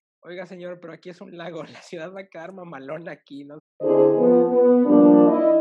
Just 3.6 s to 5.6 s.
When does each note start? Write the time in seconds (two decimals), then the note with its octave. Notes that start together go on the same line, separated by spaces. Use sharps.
3.81 D3 C4 E4 G#4 C5 D#5
4.17 F3 B3
4.48 B3
4.85 F3 G3 A#3 D4
5.27 E4 D#5